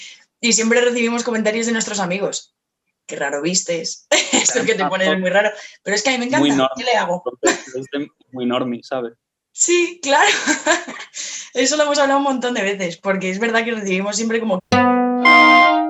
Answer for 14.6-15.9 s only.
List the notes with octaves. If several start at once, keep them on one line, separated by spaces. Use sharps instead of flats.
B3
D#4 F5 G5 C6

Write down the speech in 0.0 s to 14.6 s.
y siempre recibimos comentarios de nuestros amigos. Qué raro vistes, esto que te pones muy raro, pero es que a mí me encanta, ¿qué le hago? Muy normie, ¿sabes? Sí, claro. Eso lo hemos hablado un montón de veces, porque es verdad que recibimos siempre como